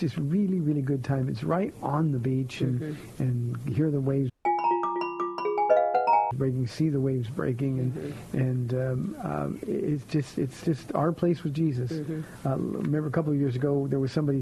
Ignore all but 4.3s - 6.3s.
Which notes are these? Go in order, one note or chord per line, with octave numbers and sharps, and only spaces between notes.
F4 G#5
B5
A#5
F4
D6
F4
B5
F4 D6
B5
G#4
G#5
B4 D#5
F5
B4 F#5
A#5
G#5